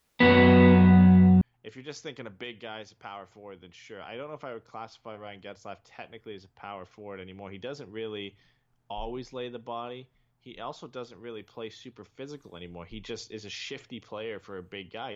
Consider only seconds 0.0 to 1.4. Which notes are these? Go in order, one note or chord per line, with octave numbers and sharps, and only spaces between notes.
F#2 F#3 B3